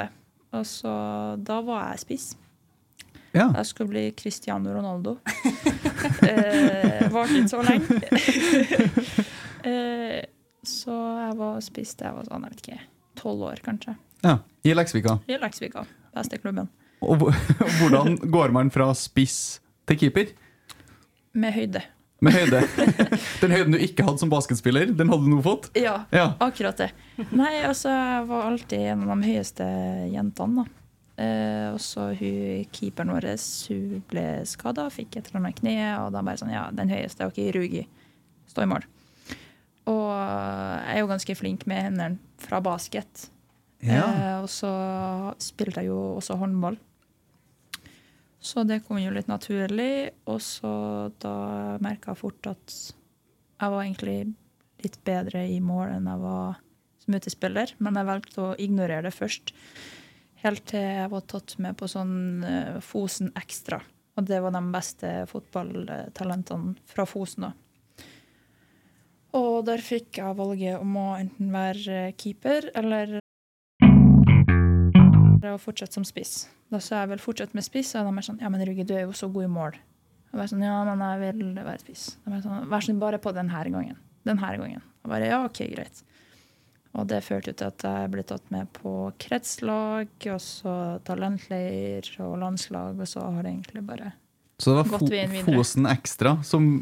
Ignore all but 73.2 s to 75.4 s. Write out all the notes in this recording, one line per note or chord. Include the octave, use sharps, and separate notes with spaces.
C#2 G3 A3 B3
F#1 A2
F2
F#1 F#3
G#1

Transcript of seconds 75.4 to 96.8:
å fortsette som spiss. Da sa jeg vel fortsette med spiss, og de er sånn Ja, men Rugge, du er jo så god i mål. Jeg bare sånn, ja, men jeg vil være spiss. De er sånn, Vær så snill, bare på denne gangen. Denne gangen. Jeg bare, ja, OK, greit. Og det førte til at jeg ble tatt med på kretslag, og så talentleir og landslag, og så har det egentlig bare Så det var fo. Fosen Ekstra som